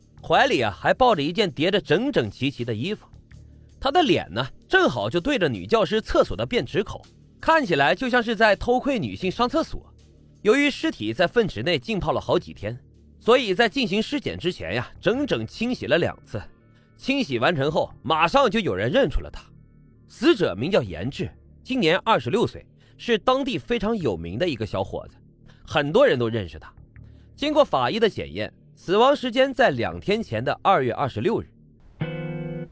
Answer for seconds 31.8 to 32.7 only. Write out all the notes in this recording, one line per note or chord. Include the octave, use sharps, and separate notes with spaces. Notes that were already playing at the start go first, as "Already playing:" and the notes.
D#3 F3 B3 B4 C5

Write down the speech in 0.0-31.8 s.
怀里啊还抱着一件叠着整整齐齐的衣服。他的脸呢，正好就对着女教师厕所的便池口，看起来就像是在偷窥女性上厕所。由于尸体在粪池内浸泡了好几天，所以在进行尸检之前呀，整整清洗了两次。清洗完成后，马上就有人认出了他。死者名叫严志，今年二十六岁，是当地非常有名的一个小伙子，很多人都认识他。经过法医的检验，死亡时间在两天前的二月二十六日。